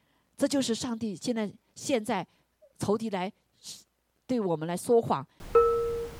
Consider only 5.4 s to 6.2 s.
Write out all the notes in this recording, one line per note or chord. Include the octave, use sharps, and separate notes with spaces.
A#4